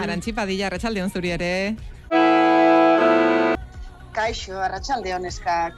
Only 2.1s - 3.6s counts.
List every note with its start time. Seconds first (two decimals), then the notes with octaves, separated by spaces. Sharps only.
2.12 A2 E3 B3 E4
2.96 A2 F3 B3 E4